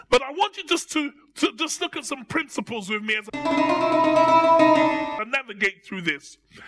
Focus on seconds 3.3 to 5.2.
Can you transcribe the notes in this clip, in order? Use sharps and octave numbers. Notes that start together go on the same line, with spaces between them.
D4
E4
D4
D#4
F4
E4
D#4
D#4
E4
E4
E4
D#4
D4